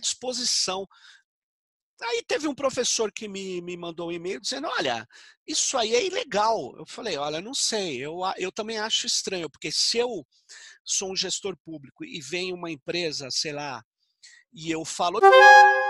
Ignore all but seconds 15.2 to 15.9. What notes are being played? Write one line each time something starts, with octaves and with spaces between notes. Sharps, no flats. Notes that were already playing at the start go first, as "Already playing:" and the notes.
G4
C5
G#5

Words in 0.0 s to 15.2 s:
disposição. Aí teve um professor que me, me mandou um e-mail dizendo: Olha, isso aí é ilegal. Eu falei: Olha, não sei, eu, eu também acho estranho, porque se eu sou um gestor público e vem uma empresa, sei lá, e eu falo: